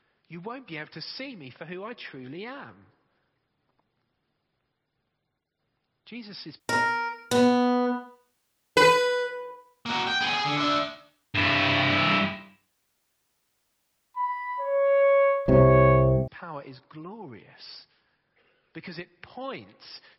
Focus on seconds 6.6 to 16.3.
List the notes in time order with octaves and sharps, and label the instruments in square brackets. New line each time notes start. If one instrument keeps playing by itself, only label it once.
[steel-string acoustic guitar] A#4
B3
[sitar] B4
[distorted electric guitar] A#3 F#4
G5
B3 G#4
G#4
D3
D4 E5
G2 E4
[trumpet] B5
C#5
[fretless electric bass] C2 C3 [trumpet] C#5